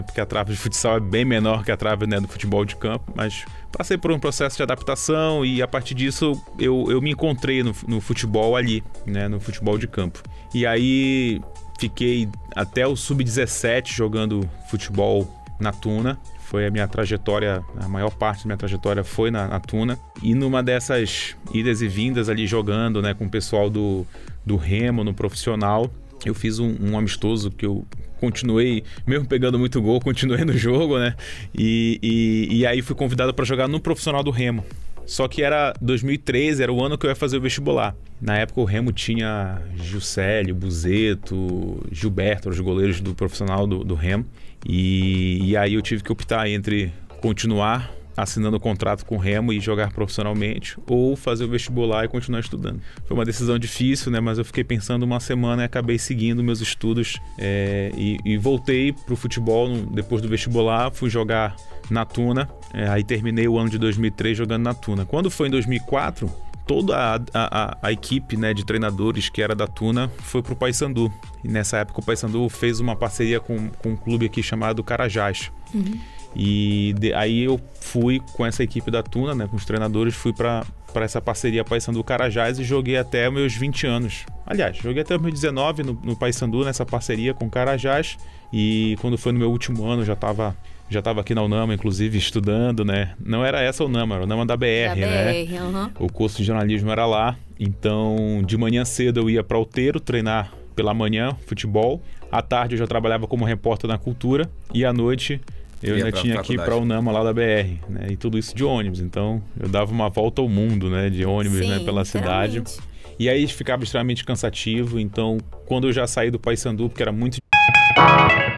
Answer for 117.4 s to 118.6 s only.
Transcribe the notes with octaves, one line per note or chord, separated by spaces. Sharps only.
G#5
G#5
C#2 C#3 E3 C#4 F#5
G#5
F#5
E5
C#5